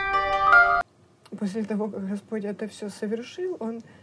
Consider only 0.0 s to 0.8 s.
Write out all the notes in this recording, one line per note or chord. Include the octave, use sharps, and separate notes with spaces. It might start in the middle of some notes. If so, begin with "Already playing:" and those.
Already playing: G4
D5
G4
D#6
F5 F6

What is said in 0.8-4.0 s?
после того, как Господь это все совершил, он,